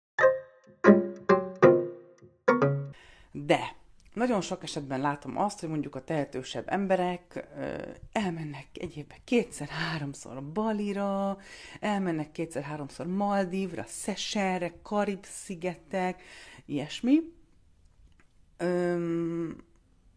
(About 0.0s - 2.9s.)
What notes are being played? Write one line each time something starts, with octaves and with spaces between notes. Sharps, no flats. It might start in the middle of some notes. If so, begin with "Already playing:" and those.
C5 D#5 A5
G3 G#3 C#4 E4 F4
F#3 G4 C6
B2 D#3 C4 E4 F4
B3 A#4 C#6
C#3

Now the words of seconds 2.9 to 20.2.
De nagyon sok esetben látom azt, hogy mondjuk a tehetősebb emberek elmennek egy kétszer-háromszor Balira, elmennek kétszer-háromszor Maldívra, Szesselre, Karib-szigetek, ilyesmi. Öm,